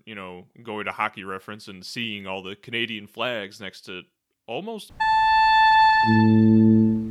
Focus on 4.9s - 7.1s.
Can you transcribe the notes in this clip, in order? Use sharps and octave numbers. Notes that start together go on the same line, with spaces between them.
A5
A2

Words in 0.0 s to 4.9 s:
you know, going to hockey reference and seeing all the Canadian flags next to almost